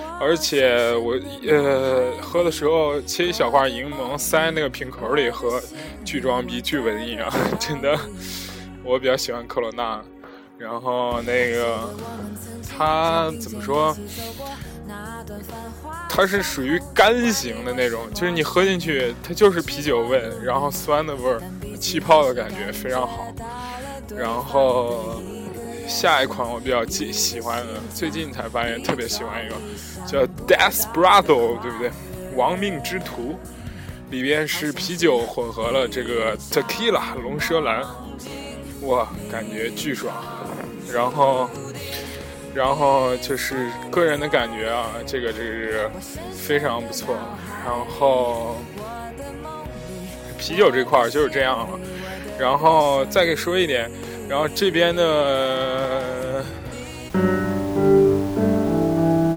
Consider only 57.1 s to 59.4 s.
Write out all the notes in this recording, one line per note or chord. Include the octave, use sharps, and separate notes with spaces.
G2 F#3
G2
D3 G3
G2
G2 A3
E3
E3